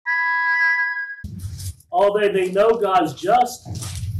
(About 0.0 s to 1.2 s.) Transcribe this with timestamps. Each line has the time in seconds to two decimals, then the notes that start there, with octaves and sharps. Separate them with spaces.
0.07 B5 G#6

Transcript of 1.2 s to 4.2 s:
Although they know God's just